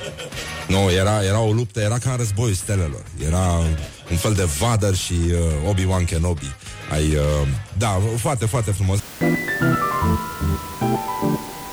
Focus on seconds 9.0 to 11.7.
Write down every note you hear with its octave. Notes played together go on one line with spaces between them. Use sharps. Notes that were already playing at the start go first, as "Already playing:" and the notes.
E3 B3 D4 F4 B6
B6
A6
C3 E3 B3 E4 F6
E6
D6
C6
F2 E3 A3 B5
E2 D3 G3
B2 A3 E4 G4 G5
A5
B5
D3 F3 A3 D4 G4